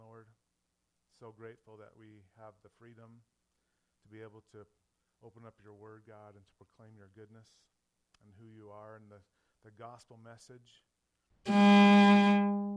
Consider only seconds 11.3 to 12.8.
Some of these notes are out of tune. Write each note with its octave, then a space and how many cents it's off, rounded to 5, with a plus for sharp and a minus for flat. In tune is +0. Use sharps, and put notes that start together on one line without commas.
G#3 -45